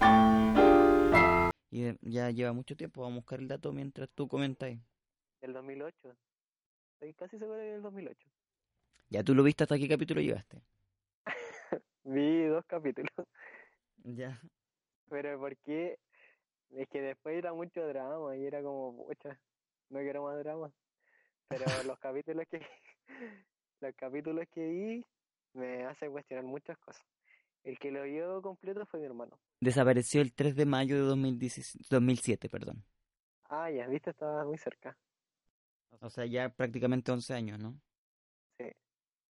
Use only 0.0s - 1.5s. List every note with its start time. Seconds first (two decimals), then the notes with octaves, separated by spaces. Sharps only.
0.01 A2 G5 C#6 D6 A6
0.55 D4 F4 G4 G#4
1.12 F2 E5 C7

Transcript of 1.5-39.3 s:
ya lleva mucho tiempo. Vamos a buscar el dato mientras tú comentas. El 2008. Estoy casi seguro que el 2008. ¿Ya tú lo viste hasta qué capítulo llegaste? Vi dos capítulos. Ya. Pero ¿por qué? Es que después era mucho drama y era como, pucha, no quiero más drama. Pero los capítulos que los capítulos que vi me hacen cuestionar muchas cosas. El que lo vio completo fue mi hermano. Desapareció el 3 de mayo de 2007, perdón. Ah, ya, viste, estaba muy cerca. O sea, ya prácticamente 11 años, ¿no? Sí.